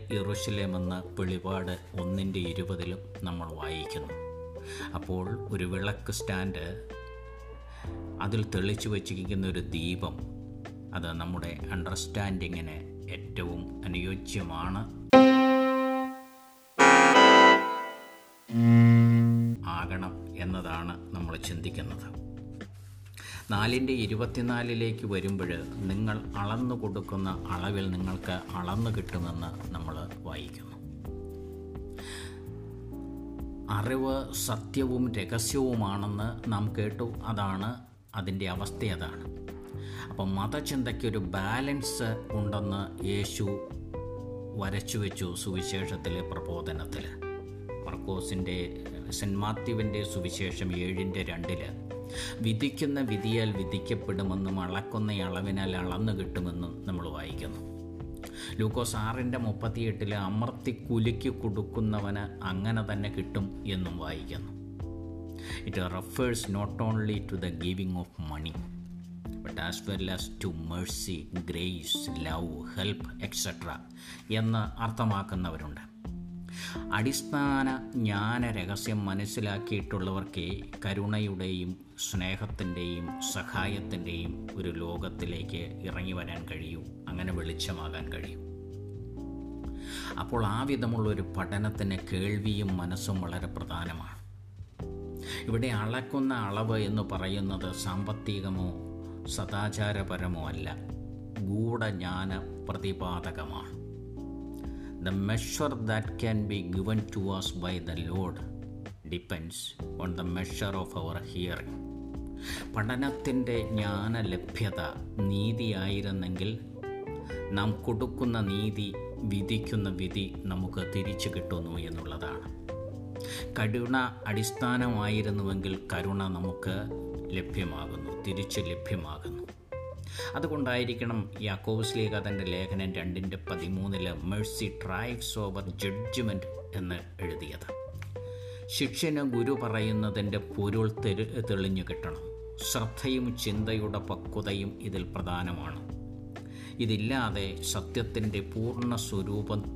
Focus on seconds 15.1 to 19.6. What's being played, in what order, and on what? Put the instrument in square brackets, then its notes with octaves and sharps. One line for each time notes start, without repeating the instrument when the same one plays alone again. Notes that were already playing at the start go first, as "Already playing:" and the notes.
[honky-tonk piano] C4
[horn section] C#3 F3 A#3 C4
A2 G3 B3 C4 E4 B5
[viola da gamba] A#2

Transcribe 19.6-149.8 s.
ആകണം എന്നതാണ് നമ്മൾ ചിന്തിക്കുന്നത്. നാലിന്റെ ഇരുപത്തിനാലിലേക്ക് വരുമ്പോൾ നിങ്ങൾ അളന്നു കൊടുക്കുന്ന അളവിൽ നിങ്ങൾക്ക് അളന്നു കിട്ടുമെന്ന് നമ്മൾ വായിക്കുന്നു. അറിവ് സത്യവും രഹസ്യവുമാണെന്ന് നാം കേട്ടു അതാണ് അതിന്റെ അവസ്ഥ അതാണ്. അപ്പം മതചിന്തയ്ക്കൊരു ബാലൻസ് ഉണ്ടെന്ന് യേശു വരച്ചു വെച്ചു സുവിശേഷത്തിലെ പ്രബോധനത്തിൽ. മർക്കോസിന്റെ സെന്റ് മാത്യുവിന്റെ സുവിശേഷം ഏഴിന്റെ രണ്ടിൽ വിധിക്കുന്ന വിധിയാൽ വിധിക്കപ്പെടുമെന്നും അളക്കുന്ന അളവിനാൽ അളന്നു കിട്ടുമെന്നും നമ്മൾ വായിക്കുന്നു. ലൂക്കോസ് ആറിന്റെ മുപ്പത്തിയെട്ടിൽ അമർത്തി കുലുക്കി കൊടുക്കുന്നവന് അങ്ങനെ തന്നെ കിട്ടും എന്നും വായിക്കുന്നു. It refers not only to the giving of money but as well as to mercy grace love help etcetera എന്ന് അർത്ഥമാക്കുന്നവരുണ്ട്. അടിസ്ഥാന ജ്ഞാന രഹസ്യം മനസ്സിലാക്കിയിട്ടുള്ളവർക്ക് കരുണയുടെയും സ്നേഹത്തിന്റെയും സഹായത്തിന്റെയും ഒരു ലോകത്തിലേക്ക് ഇറങ്ങി വരാൻ കഴിയൂ. അങ്ങനെ വെളിച്ചമാകാൻ കഴിയും. അപ്പോൾ ആ വിധമുള്ള ഒരു പഠനത്തിന് കേൾവിയും മനസ്സും വളരെ പ്രധാനമാണ്. ഇവിടെ അളക്കുന്ന അളവ് എന്ന് പറയുന്നത് സാമ്പത്തികമോ സദാചാരപരമോ അല്ല ഗൂഢജ്ഞാന പ്രതിപാദകമാണ് the measure that can be given to was by the Lord depends on the measure of our hearing പഠനത്തിന്റെ ജ്ഞാനലഭ്യത നീതിയായിരുന്നെങ്കിൽ നാം കൊടുക്കുന്ന നീതി വിധിക്കുന്ന വിധി നമുക്ക് തിരിച്ചു കിട്ടുന്നു എന്നുള്ളതാണ്. കരുണ അടിസ്ഥാനമായിരുന്നുവെങ്കിൽ കരുണ നമുക്ക് ലഭ്യമാകുന്നു തിരിച്ച് ലഭ്യമാകുന്നു. അതുകൊണ്ടായിരിക്കണം യാക്കോബ്സ് ലീഗ തന്റെ ലേഖനം രണ്ടിന്റെ പതിമൂന്നിൽ മേഴ്സി ട്രൈവ്സ് ഓവർ ജഡ്ജ്മെന്റ് എന്ന് എഴുതിയത്. ശിക്ഷന് ഗുരു പറയുന്നതിന്റെ പൊരുൾ തെരു തെളിഞ്ഞു കിട്ടണം. ശ്രദ്ധയും ചിന്തയുടെ പക്വതയും ഇതിൽ പ്രധാനമാണ്. ഇതില്ലാതെ സത്യത്തിന്റെ പൂർണ സ്വരൂപം